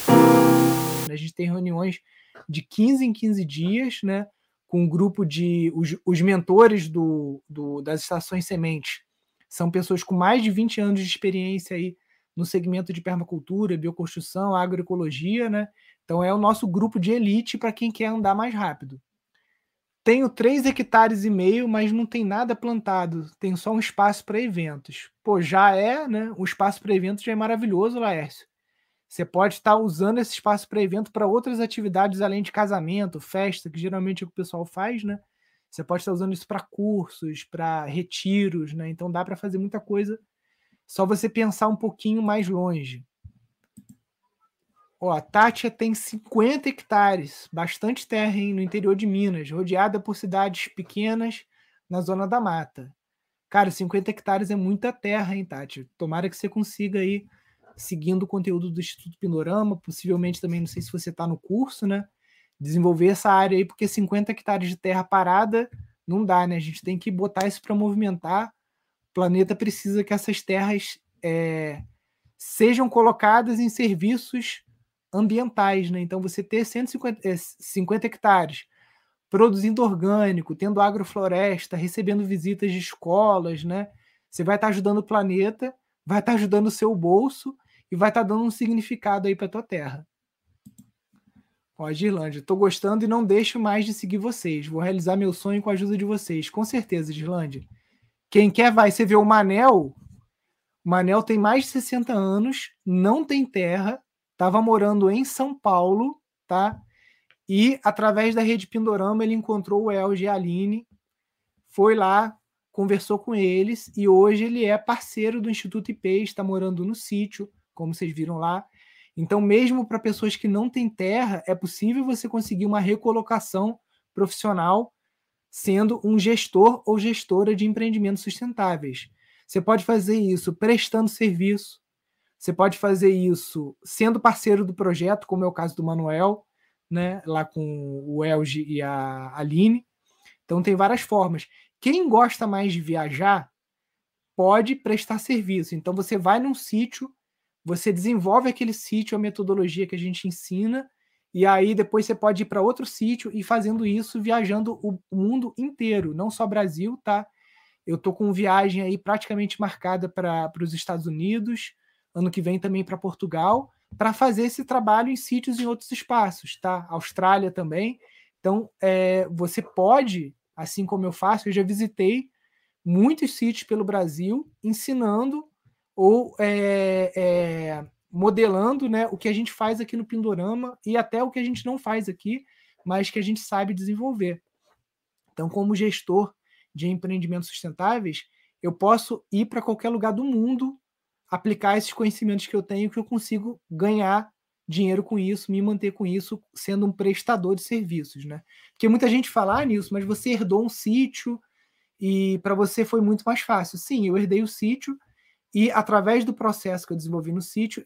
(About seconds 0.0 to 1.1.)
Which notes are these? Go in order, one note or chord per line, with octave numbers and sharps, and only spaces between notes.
C3 E3 A#3